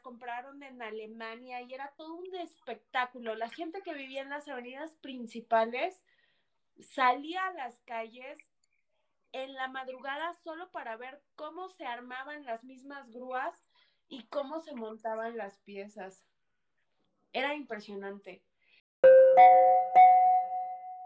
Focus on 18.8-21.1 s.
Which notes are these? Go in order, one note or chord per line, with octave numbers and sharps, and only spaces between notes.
C5
F#5
F#5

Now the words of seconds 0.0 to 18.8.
compraron en Alemania y era todo un espectáculo. La gente que vivía en las avenidas principales salía a las calles en la madrugada solo para ver cómo se armaban las mismas grúas y cómo se montaban las piezas. Era impresionante.